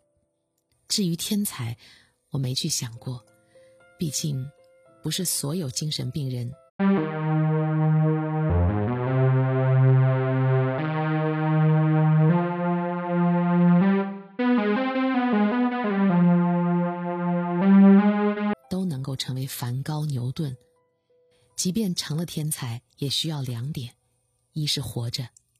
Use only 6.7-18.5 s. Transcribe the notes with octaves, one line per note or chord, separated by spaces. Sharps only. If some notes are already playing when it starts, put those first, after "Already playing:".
G3
D#3
F2
G#2
B2
C3
D#3
F3
G3
B3
G#3
C4
C4
B3
G#3
B3
B3
G#3
G3
F3
G3
G#3
G#3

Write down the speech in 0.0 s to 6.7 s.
至于天才，我没去想过，毕竟，不是所有精神病人